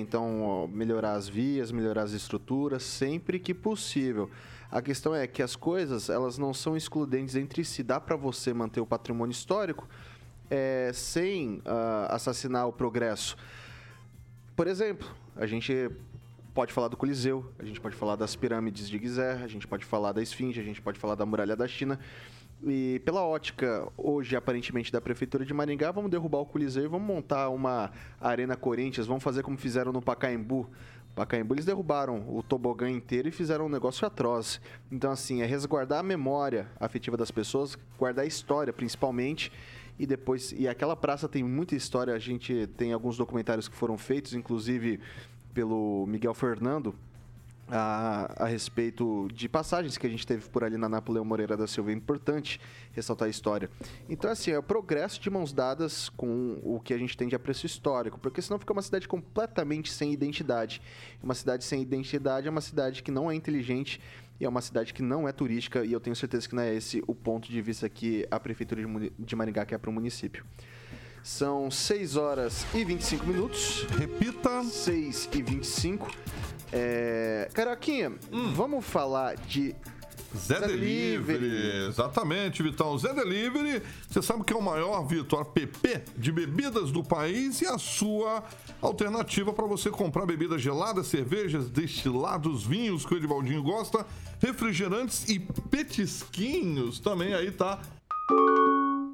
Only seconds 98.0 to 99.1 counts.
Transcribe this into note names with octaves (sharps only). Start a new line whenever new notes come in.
D#6
C#4 F#4 A4 D6
C#6
F#6
C#6
C#4